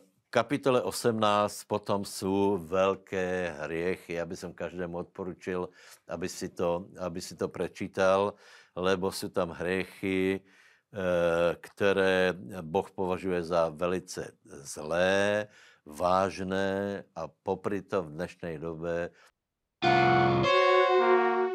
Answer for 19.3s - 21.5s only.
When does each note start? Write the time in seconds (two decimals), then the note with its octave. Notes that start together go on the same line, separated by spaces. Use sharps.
19.84 C2 F4 F#5
20.44 F#4 C5 C#5
21.00 A#3